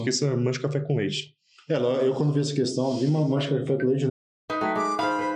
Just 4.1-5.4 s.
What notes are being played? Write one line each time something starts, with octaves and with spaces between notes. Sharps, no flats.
D#4 B4
F#3 A3 G5
G#3 D6
D#3 F4 C5 F5 B5
B4 C5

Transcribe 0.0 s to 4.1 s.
esqueça mancha de café com leite. É, lá, eu quando vi essa questão, vi uma mancha de café com leite, eu